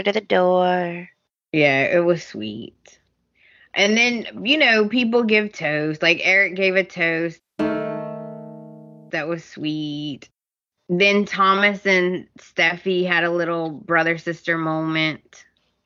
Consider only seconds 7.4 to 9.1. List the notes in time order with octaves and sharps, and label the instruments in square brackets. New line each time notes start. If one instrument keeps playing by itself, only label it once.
[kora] D#3 A3